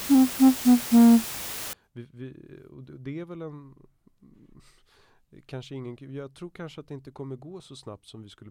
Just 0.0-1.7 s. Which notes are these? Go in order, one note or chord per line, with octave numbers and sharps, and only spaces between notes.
C#4
C4
C4
B3
A#3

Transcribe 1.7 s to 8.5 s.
vi, vi, och det det är väl en Kanske ingen, jag tror kanske att det inte kommer gå så snabbt som vi skulle